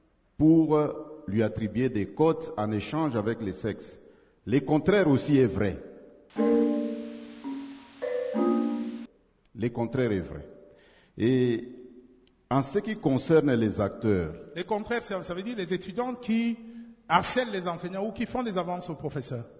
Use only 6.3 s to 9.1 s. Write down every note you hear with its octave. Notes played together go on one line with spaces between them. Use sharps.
A3 A#3 D4 A4 A#4 D5
C#4
B4 C5 D5
A3 A#3 C#4 D4 F4